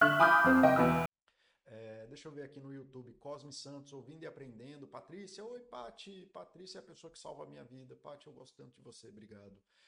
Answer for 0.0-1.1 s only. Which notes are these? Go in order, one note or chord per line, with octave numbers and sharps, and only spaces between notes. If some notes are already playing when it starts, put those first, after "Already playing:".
D3 E5 C#6 F6 F#6
G#5 B5 D6 D#6 F6 G6
F2 C4
F#1 D#5 G5
E2 B2 B4 E6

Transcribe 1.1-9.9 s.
É, deixa eu ver aqui no YouTube, Cosme Santos, ouvindo e aprendendo. Patrícia, oi Pati, Patrícia é a pessoa que salva a minha vida. Pati, eu gosto tanto de você, obrigado.